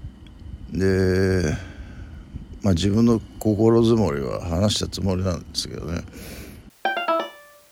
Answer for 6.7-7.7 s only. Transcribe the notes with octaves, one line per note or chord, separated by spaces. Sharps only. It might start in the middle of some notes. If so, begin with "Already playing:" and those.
G5
F5
E4
D5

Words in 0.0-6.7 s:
で、まあ、自分の心づもりは話したつもりなんですけどね。